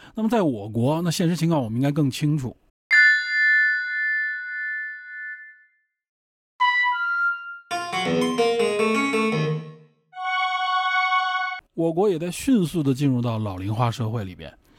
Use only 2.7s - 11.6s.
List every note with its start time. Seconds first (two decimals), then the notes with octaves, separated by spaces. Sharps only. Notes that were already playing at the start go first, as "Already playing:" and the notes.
2.91 F#6 A6 C7
6.60 B5
6.94 F6
7.71 F4
7.93 F#3
8.05 E2
8.22 C6
8.38 A#3
8.60 G#3
8.79 A3
8.95 C#4
9.13 A3
9.32 D#2
10.11 F#5 C#6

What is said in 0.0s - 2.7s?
那么在我国，那现实情况我们应该更清楚，